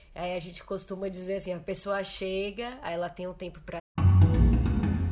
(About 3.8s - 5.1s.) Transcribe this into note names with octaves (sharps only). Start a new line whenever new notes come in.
F#2
E3
A#1
A#3
C#2
F2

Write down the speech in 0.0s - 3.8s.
Aí a gente costuma dizer assim, a pessoa chega, aí ela tem um tempo para